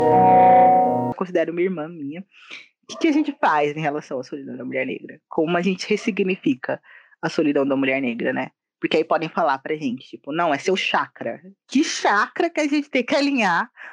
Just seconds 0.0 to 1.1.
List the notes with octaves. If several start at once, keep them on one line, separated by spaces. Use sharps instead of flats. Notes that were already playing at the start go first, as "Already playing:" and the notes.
Already playing: B2 D#3 C#4 A#4
F#3
F3
F3
F3
B2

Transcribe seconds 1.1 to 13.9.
considero uma irmã minha. O que, a gente faz em relação à solidão da mulher negra? Como a gente ressignifica a solidão da mulher negra, né? Porque aí podem falar pra gente, tipo, não, é seu chakra. Que chakra que a gente tem que alinhar